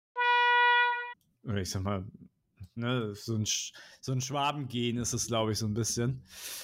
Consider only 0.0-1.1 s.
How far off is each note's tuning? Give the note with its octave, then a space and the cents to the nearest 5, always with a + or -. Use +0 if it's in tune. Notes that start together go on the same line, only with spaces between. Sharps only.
B4 -35